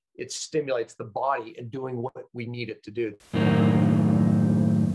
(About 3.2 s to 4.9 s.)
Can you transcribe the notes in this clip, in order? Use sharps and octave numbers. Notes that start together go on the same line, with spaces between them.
F#2 A2 D#3 A#3 C4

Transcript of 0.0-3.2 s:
It stimulates the body and doing what we need it to do.